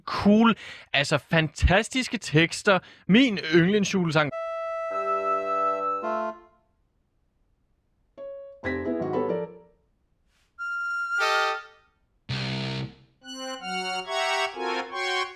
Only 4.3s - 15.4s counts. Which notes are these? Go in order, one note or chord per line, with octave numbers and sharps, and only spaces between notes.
E5
G2 E6
A3 F4
C#5
F1 C4 G4 G#6 A#6 B6
B3 E4 G#4
G#2 D#3 F#4
G3 B3 A4 C#5 B5
F3 A4 A#4 D5
F6
G4 A4 D#5
C2
C4 F#6
F#3 F#5 F6
G4 E5 F#5 A#5 C#6 G#6
C4 F4 F#4 A4 A#4 G#5
F#4 C#5 G5 C6 C#6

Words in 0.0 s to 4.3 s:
cool. Altså, fantastiske tekster. Min yndlingsjulesang,